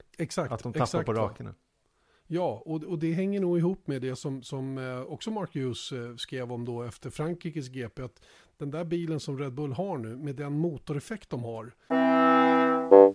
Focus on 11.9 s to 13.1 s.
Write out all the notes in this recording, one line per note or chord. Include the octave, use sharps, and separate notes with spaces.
E3 C4
G2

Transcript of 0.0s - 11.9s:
Exakt. Att de tappar exakt, på rakerna. Ja, och, och det hänger nog ihop med det som, som eh, också Mark Hughes eh, skrev om då efter Frankrikes GP. Att den där bilen som Red Bull har nu med den motoreffekt de har